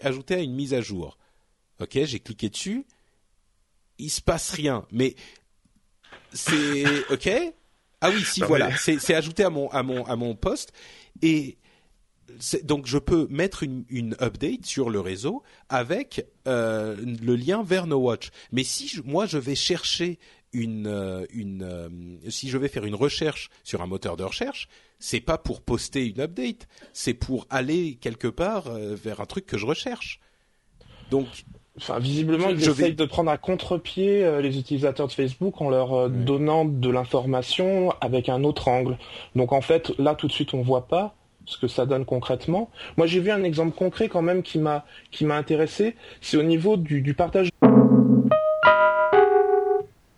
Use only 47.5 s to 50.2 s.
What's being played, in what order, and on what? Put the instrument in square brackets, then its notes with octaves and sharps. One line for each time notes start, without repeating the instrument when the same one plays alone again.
[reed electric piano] C3 G#3 A3 B3 C4
D#5
D#5 B5 F6
G4 G#4 F#5